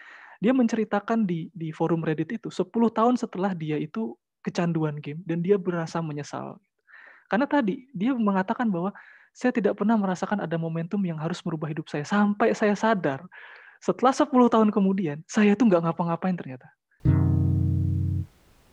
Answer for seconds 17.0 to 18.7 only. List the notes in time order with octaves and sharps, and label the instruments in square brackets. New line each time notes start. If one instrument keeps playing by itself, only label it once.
[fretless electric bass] F#2 C3 D#3